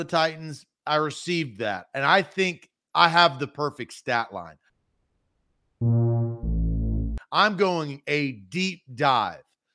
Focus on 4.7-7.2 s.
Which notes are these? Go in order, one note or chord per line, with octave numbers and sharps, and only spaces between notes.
A#2
A1